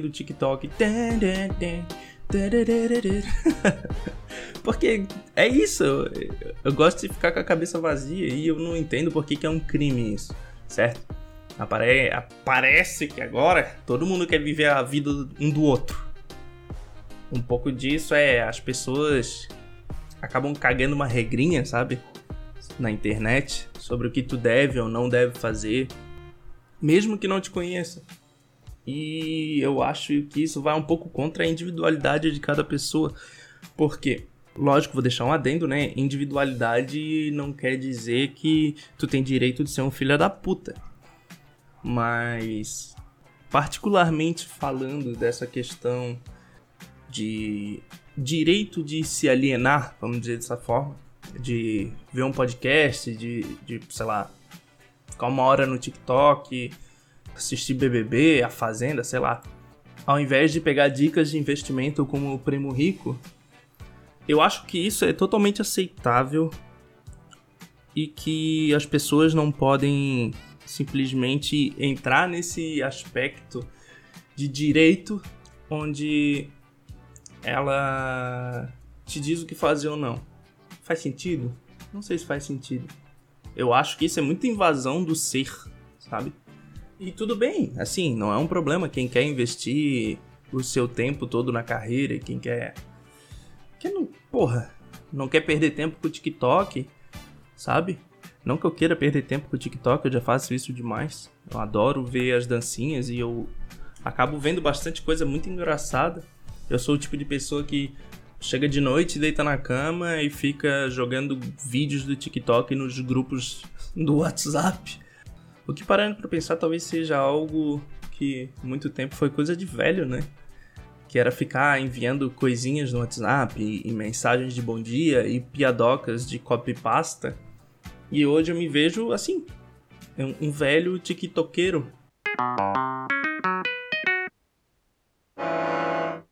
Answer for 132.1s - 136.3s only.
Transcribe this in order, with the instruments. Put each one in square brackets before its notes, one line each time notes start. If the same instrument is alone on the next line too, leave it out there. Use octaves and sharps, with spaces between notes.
[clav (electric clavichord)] G#4
B2
G2
C3
C#4
D#4
F#3
B4
D#5
F#4
[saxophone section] G2 E3 F3 A3 C#4